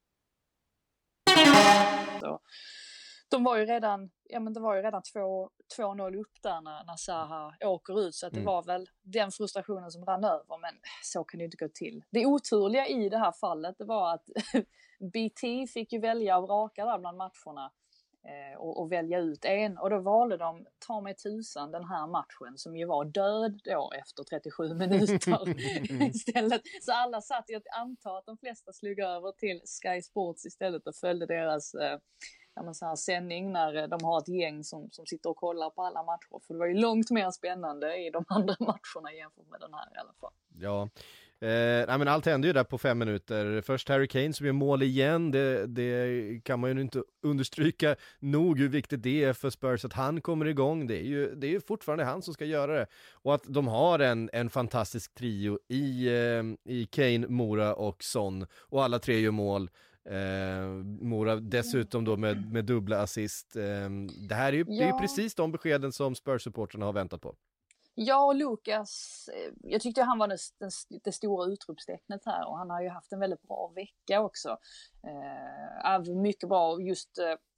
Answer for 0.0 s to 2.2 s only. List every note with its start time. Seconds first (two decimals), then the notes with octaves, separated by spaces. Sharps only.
1.27 F#4
1.36 D#4
1.44 C#4
1.53 G3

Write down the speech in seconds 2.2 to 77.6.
Och de var ju redan, ja men det var ju redan 2-0 upp där när, när Zaha åker ut så att det mm. var väl den frustrationen som rann över men så kan det ju inte gå till. Det oturliga i det här fallet det var att BT fick ju välja och vraka där bland matcherna eh, och, och, välja ut en och då valde de, ta mig tusan, den här matchen som ju var död då efter 37 minuter istället. Så alla satt, jag antar att de flesta slog över till Sky Sports istället och följde deras eh, ja, men så här sändning när de har ett gäng som, som sitter och kollar på alla matcher. För det var ju långt mer spännande i de andra matcherna jämfört med den här i alla fall. Ja, eh, nej men allt hände ju där på fem minuter. Först Harry Kane som gör mål igen, det, det kan man ju inte understryka nog hur viktigt det är för Spurs att han kommer igång. Det är ju, det är ju fortfarande han som ska göra det. Och att de har en, en fantastisk trio i, eh, i Kane, Mora och Son. Och alla tre gör mål. Eh, Mora dessutom då med, med dubbla assist. Eh, det här är ju, det är ju Ja. precis de beskeden som Spurs-supportrarna har väntat på. Ja, och Lukas, eh, jag tyckte han var det, det, det stora utropstecknet här och han har ju haft en väldigt bra vecka också. Eh, mycket bra, just eh,